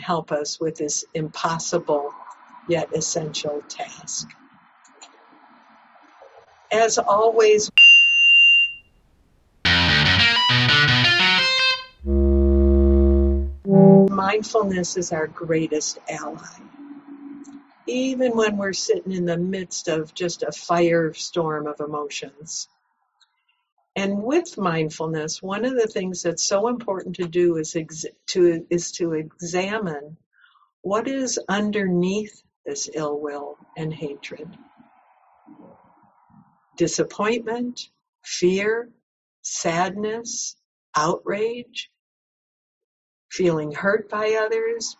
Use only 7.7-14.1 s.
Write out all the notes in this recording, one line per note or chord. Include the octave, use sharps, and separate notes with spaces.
F7
F2
D2
F#2
A#3
B5
B2
D3
B2
F4
F#3
C5
C5
C#2
E3 G3